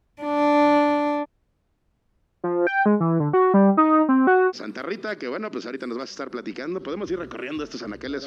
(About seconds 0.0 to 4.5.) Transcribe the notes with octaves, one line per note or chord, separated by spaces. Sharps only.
D4
F3
G5
G#3
E3
D3
F#4
G3
D#4
C4
F#4